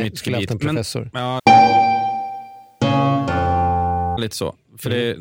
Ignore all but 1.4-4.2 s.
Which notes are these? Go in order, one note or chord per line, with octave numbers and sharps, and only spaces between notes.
G5
C#3
F2